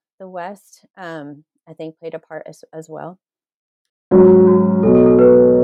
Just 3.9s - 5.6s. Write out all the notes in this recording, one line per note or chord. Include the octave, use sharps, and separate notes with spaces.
G#2 F#3 C#4 F#4
F#4
B1 B2 F#3 A4
A4
A4
B4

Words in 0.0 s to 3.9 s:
the West, um, I think played a part as, as well.